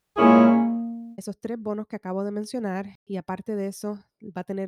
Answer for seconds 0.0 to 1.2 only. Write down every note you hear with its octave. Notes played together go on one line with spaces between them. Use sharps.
A#2 G#3 A#3 C#4 E4 G#4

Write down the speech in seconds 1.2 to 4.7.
esos tres bonos que acabo de mencionar y aparte de eso va a tener